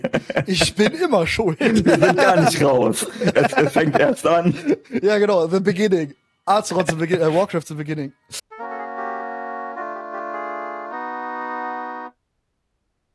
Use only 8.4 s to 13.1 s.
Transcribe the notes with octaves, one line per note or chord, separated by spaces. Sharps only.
A4
A#3 C#4 F#4 A#4
A4
G#4
G4
A3 D4 F4 F#4
G4
G4
G#4
B3 D#4 F#4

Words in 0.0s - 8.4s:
ich bin immer schuld. Wir sind gar nicht raus. Es, es fängt erst an. ja, genau. The Beginning. Azeroth the beginning, äh, Warcraft the Beginning.